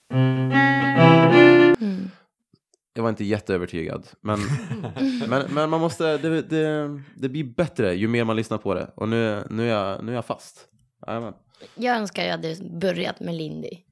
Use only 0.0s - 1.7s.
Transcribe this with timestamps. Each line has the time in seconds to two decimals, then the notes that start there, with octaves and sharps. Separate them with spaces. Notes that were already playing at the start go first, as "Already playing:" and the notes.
0.11 C3
0.52 C#4
0.94 C3 E3 E4
1.29 D4 F4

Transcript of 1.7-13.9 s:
Mm. Jag var inte jätteövertygad. Men, men, men man måste, det, det, det blir bättre ju mer man lyssnar på det. Och nu, nu, är, jag, nu är jag fast. Jajamän. jag önskar jag hade börjat med Lindy.